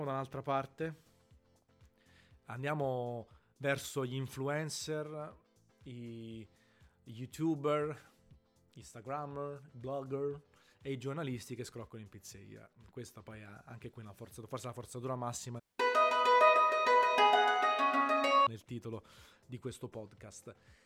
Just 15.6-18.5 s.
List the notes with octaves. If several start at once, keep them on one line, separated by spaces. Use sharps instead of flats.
B4
D#5
B4
B4
D#5
D#5
D#5
B4
D#5
G#4
F#5
F#5
D#5
C#4
C#4
D#5
C#5